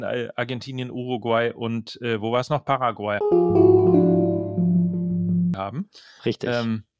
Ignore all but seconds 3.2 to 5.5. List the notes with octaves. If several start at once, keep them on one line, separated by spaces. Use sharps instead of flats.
G#4
F3 F4 G4
G#2
E4 F#4
G#2
E4
F3 F4
D4 E4
G#2
G#2
G#2
F3
F3
F3
G#2
F3